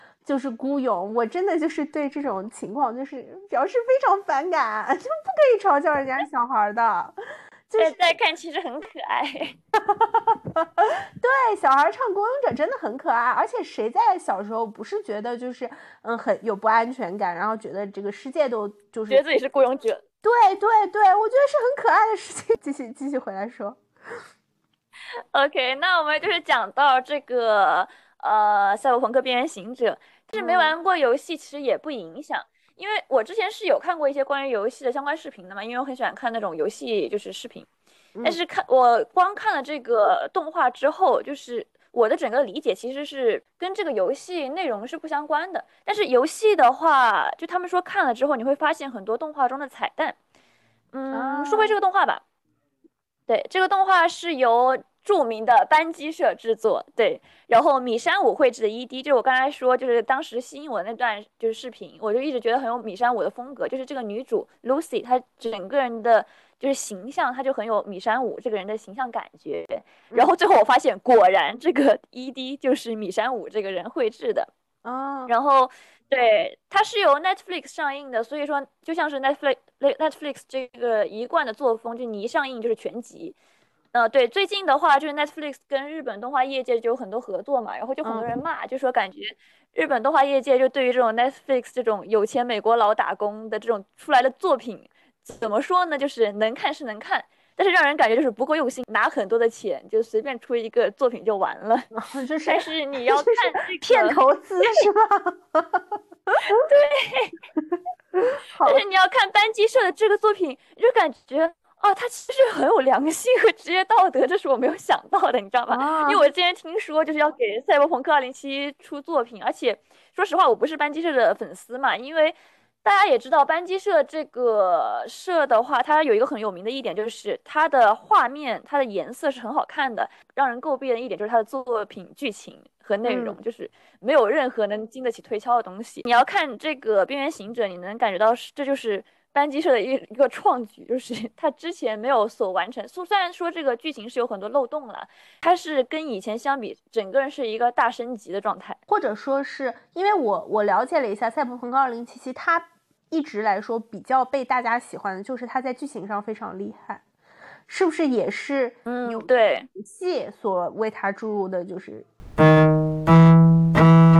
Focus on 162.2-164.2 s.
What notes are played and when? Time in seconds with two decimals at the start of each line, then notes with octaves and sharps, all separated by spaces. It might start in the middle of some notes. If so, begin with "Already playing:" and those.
162.38 D#3
163.07 E3
163.75 E3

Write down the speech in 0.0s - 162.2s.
就是孤勇，我真的就是对这种情况就是表示非常反感， 就不可以嘲笑人家小孩的。现在看其实很可爱，对，小孩唱《孤勇者》真的很可爱，而且谁在小时候不是觉得就是嗯很有不安全感，然后觉得这个世界都就是觉得自己是孤勇者，对对对，我觉得是很可爱的事情。继续继续回来说，OK，那我们就是讲到这个 呃《赛博朋克：边缘行者》，就是没玩过游戏其实也不影响。因为我之前是有看过一些关于游戏的相关视频的嘛，因为我很喜欢看那种游戏就是视频，但是看我光看了这个动画之后，就是我的整个理解其实是跟这个游戏内容是不相关的。但是游戏的话，就他们说看了之后你会发现很多动画中的彩蛋。嗯，说回这个动画吧，对，这个动画是由。著名的班机社制作，对，然后米山舞绘制的 ED，就是我刚才说，就是当时吸引我那段就是视频，我就一直觉得很有米山舞的风格，就是这个女主 Lucy，她整个人的 就是形象，她就很有米山舞这个人的形象感觉。然后最后我发现，果然这个 ED 就是米山舞这个人绘制的 啊。然后 对，它是由 Netflix 上映的，所以说就像是 Netflix Netflix 这个一贯的作风，就你一上映就是全集。呃，对，最近的话就是 Netflix 跟日本动画业界就有很多合作嘛，然后就很多人骂，就说感觉 日本动画业界就对于这种 Netflix 这种有钱美国佬打工的这种出来的作品，怎么说呢？就是能看是能看，但是让人感觉就是不够用心，拿很多的钱就随便出一个作品就完了。就是，但是你要看骗投资 是吧？对。但是你要看班级社的这个作品，就感觉。哦，他其实很有良心和职业道德，这是我没有想到的，你知道吧？因为我之前听说就是要给《赛博朋克2077》出作品，而且 说实话，我不是班机社的粉丝嘛，因为大家也知道，班机社这个社的话，它有一个很有名的一点，就是它的画面、它的颜色是很好看的。让人诟病的一点就是它的作品剧情和内容，就是没有任何能经得起推敲的东西。你要看这个《边缘行者》，你能感觉到这就是。班级社的一一个创举，就是 他之前没有所完成。虽虽然说这个剧情是有很多漏洞了，它是跟以前相比，整个人是一个大升级的状态。或者说是因为我我了解了一下《赛博朋克2077》，它 一直来说比较被大家喜欢的就是它在剧情上非常厉害，是不是也是嗯对游戏所为它注入的就是